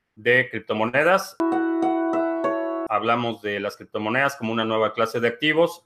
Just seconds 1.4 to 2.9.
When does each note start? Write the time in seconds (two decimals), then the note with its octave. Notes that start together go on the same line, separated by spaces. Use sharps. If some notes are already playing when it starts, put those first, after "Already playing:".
Already playing: E4 F#4 E5
1.52 F#5
1.82 F#5
2.13 E5
2.44 C#5